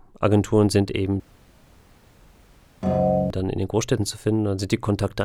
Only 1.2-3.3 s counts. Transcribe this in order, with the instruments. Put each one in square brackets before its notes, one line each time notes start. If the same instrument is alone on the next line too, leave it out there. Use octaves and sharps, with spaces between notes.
[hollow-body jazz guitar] C#2 F#2 [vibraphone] C5 D#5 F#5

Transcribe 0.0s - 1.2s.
Agenturen sind eben